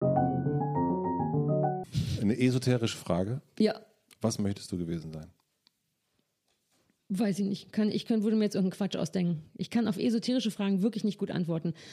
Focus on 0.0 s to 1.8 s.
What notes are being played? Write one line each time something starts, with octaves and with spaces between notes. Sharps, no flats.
F#1 D#5
F2 F#5
F#1
D3
D3 G#5
F2 A#5
F#3 A#5
F2 A#5
D#2 G#5
D3
F#3 D#5
F#5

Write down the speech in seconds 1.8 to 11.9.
eine esoterische Frage. Ja. Was möchtest du gewesen sein? Weiß ich nicht. Kann, ich kann, würde mir jetzt irgendeinen Quatsch ausdenken. Ich kann auf esoterische Fragen wirklich nicht gut antworten.